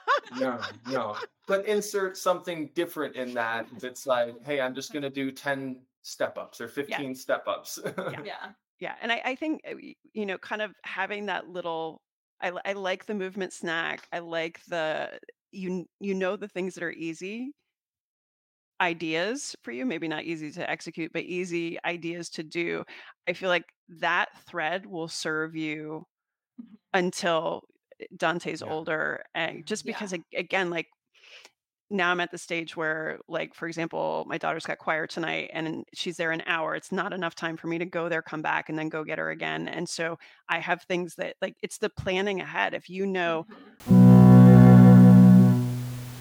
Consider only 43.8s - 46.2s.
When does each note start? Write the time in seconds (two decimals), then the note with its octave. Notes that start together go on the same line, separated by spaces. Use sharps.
43.90 B2 F#3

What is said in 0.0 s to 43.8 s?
no, no. But insert something different in that. It's like, hey, I'm just going to do ten step ups or fifteen yeah. step ups. yeah. yeah, yeah, and I, I think uh, you know, kind of having that little. I, I like the movement snack. I like the you you know the things that are easy ideas for you maybe not easy to execute but easy ideas to do i feel like that thread will serve you mm-hmm. until dante's yeah. older and just because yeah. again like now i'm at the stage where like for example my daughter's got choir tonight and she's there an hour it's not enough time for me to go there come back and then go get her again and so i have things that like it's the planning ahead if you know mm-hmm.